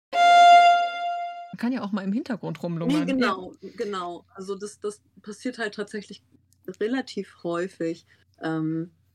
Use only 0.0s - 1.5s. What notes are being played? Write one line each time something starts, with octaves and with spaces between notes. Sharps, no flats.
F5